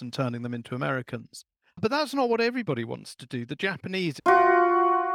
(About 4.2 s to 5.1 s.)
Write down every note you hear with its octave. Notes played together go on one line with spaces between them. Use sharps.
F4 F#4